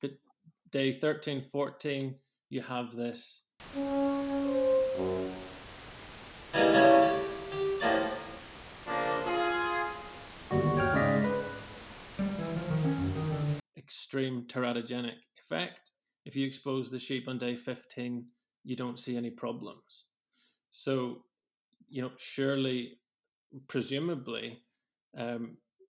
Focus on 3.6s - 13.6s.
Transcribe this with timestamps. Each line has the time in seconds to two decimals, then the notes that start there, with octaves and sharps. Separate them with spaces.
3.75 C#4
4.45 C5
4.95 F#2
6.54 E3 G3 G#3 A#3 B3 D#4
6.73 E2 C#3 G3 A3 C#4 E4
7.02 G4
7.52 G4
7.80 A2 F3 A#3 D5 D6
8.87 C#3 F3 A#3 D4
9.26 F4 G#4
10.51 G1 D#2 G3 F#4
10.77 C#5 G5 F6
10.93 G#2 C#3 G#3 D5 D#5 B6
11.24 B4
12.19 G3
12.38 E3
12.56 F3
12.70 D#3
12.84 C#4
12.98 F#2
13.15 D#3
13.32 D3